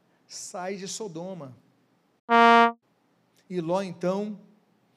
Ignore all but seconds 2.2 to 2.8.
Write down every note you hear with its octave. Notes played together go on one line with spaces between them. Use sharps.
A#3